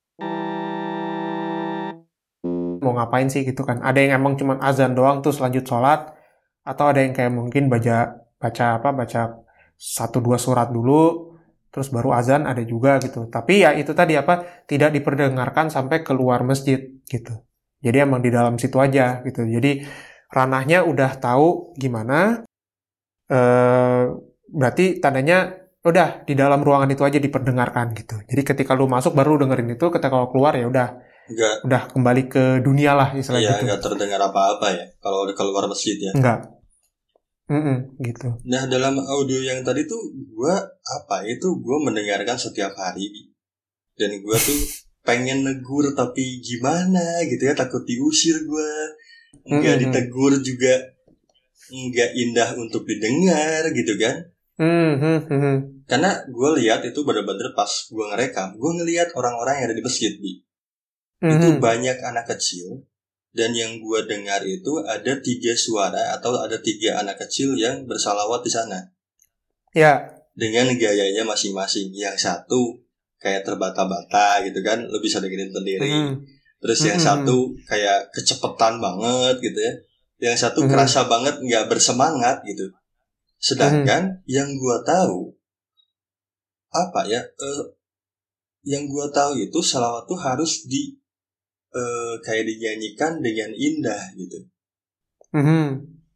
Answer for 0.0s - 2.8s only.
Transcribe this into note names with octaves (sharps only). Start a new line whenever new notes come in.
E3 G3 A5 A#5
F2